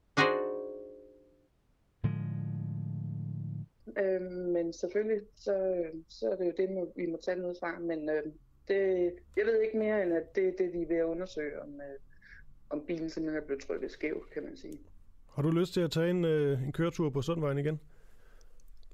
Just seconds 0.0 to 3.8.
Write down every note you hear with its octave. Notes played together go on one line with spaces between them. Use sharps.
D4 D#4 F#4 G#4 C5 D5
A2 D3 F3 G#3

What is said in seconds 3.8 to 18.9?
øh, men selvfølgelig så, øh, så er det jo det, må, vi må tage noget fra. Men øh, det, jeg ved ikke mere end, at det er det, de er ved at undersøge, om, øh, om bilen simpelthen er blevet trykket skæv, kan man sige. Har du lyst til at tage en, øh, en køretur på Sundvejen igen?